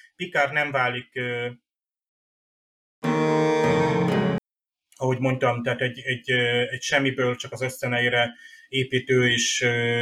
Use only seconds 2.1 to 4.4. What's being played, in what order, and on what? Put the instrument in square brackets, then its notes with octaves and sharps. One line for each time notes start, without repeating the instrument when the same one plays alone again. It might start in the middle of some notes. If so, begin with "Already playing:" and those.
[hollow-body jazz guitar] D#2 [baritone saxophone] D#3 [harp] A4 G#5 C6
[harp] F2 C#3 F3 [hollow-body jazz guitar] A2
[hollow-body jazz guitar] F#2 G#3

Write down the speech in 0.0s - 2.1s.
Picard nem válik ö,